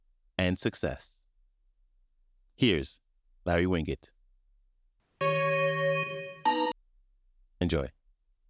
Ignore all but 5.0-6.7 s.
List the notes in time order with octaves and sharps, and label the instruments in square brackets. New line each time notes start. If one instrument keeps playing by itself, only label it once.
[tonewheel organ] D#3 G4 [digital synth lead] C#5
[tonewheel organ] B3 D#4 B4 [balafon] A5 [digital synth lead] A#5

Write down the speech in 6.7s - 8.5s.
Enjoy.